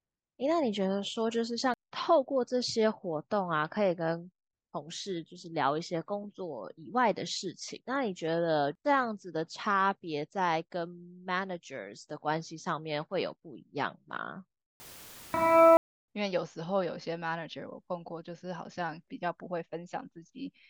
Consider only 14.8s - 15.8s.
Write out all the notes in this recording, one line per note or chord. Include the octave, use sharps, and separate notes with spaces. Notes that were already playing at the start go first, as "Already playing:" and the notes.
E4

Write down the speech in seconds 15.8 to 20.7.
因为有时候有些 manager 我碰过，就是好像比较不会分享自己